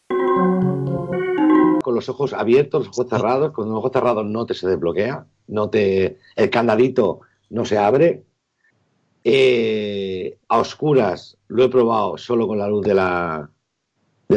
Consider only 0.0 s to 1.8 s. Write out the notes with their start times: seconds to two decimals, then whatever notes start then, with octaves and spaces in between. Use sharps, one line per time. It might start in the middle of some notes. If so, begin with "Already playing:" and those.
0.10 C4 F#4
0.19 F4
0.27 F#4
0.36 F#3
0.62 C#3
0.87 F3
1.13 F#4
1.38 C4 D#4
1.50 F#4
1.55 F4
1.64 F3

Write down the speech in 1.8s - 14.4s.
con los ojos abiertos, los ojos cerrados. Con los ojos cerrados no te se desbloquea, no te, el candadito no se abre. Eh, a oscuras lo he probado solo con la luz de la, de